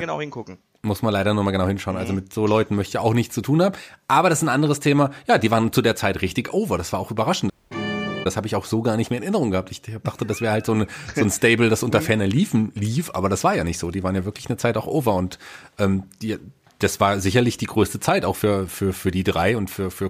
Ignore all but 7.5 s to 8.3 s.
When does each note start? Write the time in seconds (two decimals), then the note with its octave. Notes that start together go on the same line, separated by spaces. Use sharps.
7.71 F2 D3 F3 G#3 D5
8.04 C3 D#3 G3 C4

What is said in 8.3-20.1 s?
Das habe ich auch so gar nicht mehr in Erinnerung gehabt. Ich dachte, das wäre halt so, eine, so ein Stable, das unter Ferner liefen, lief. Aber das war ja nicht so. Die waren ja wirklich eine Zeit auch over. Und ähm, die, das war sicherlich die größte Zeit auch für, für, für die drei und für, für